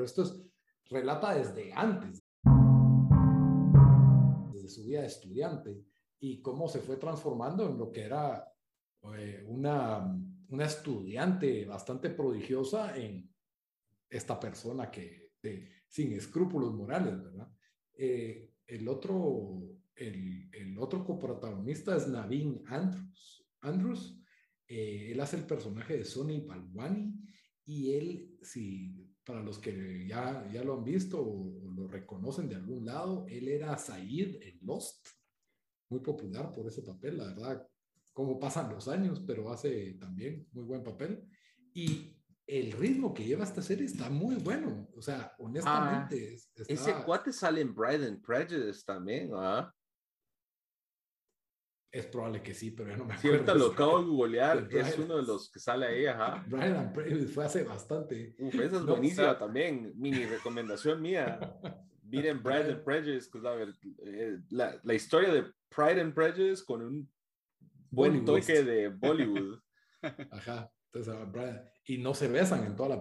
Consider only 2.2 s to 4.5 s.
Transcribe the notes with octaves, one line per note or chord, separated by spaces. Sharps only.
C3 F#3 A3 C4
D3 F#3 A3 C4
C3 D#3 G3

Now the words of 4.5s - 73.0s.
desde su vida de estudiante, y cómo se fue transformando en lo que era eh, una, una estudiante bastante prodigiosa en esta persona que, sin escrúpulos morales, ¿verdad? Eh, el otro, el, el otro coprotagonista es Naveen Andrews. Andrews. Eh, él hace el personaje de Sonny Balwani y él, si para los que ya, ya lo han visto o, o lo reconocen de algún lado, él era Said en Lost, muy popular por ese papel, la verdad, cómo pasan los años, pero hace también muy buen papel. Y el ritmo que lleva esta serie está muy bueno, o sea, honestamente, es- está- Ese cuate sale en Bride and Prejudice también, ¿ah? es probable que sí, pero ya no me acuerdo. ahorita lo acabo de googlear, es uno de los que sale ahí, ajá. Brian and Prejudice fue hace bastante. Uf, esa es No, buenísima o sea- también, mini recomendación mía. Miren Bride and Prejudice, la, eh, la, la historia de Pride and Prejudice con un buen Bollywood. toque de Bollywood. Ajá. Entonces, ah, Brian- y no se besan en toda la